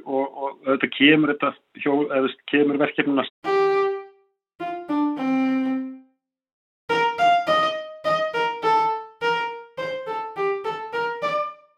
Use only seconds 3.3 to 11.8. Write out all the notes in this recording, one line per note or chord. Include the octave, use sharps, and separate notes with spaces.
G4
F4
D4
C4
A#4
F5
D#5
D#5
A#4
A4
A#4
C5
A4
G4
A4
A#4
D5